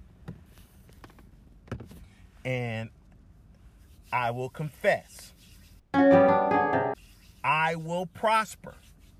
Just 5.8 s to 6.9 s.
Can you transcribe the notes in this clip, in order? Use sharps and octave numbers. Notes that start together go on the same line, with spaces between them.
C#4 F#4
G3 B3 D5
D4
D3 G#4
C3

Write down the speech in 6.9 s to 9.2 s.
I will prosper